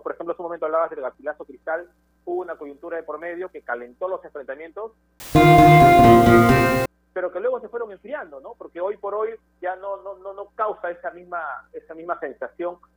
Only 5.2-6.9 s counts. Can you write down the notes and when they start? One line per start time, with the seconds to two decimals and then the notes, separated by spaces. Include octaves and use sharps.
5.35 D#3 F4
5.58 D#3 F4
5.80 C3 F4
5.99 C3
6.04 A#2 F3
6.26 A#2 F3
6.49 C3 C4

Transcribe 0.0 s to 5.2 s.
Por ejemplo, en su momento hablabas del Garcilaso Cristal, hubo una coyuntura de por medio que calentó los enfrentamientos,